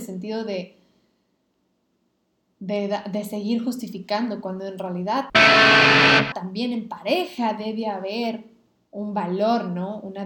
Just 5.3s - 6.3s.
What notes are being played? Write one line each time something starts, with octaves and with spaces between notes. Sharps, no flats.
C#2 A3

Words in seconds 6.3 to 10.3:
también en pareja debe haber un valor, ¿no? Una